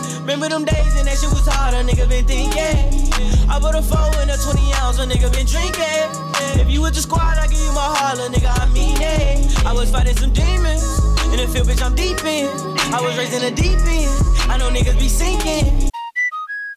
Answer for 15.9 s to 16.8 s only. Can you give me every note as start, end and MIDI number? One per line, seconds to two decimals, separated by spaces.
15.94 16.09 82
16.16 16.28 95
16.32 16.47 87
16.48 16.72 92